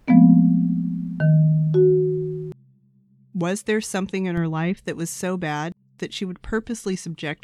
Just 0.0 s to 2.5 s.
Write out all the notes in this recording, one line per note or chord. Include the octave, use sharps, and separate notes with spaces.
F3 G#3 A3 B3 C4
D#3
F#4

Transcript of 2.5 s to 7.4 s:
Was there something in her life that was so bad that she would purposely subject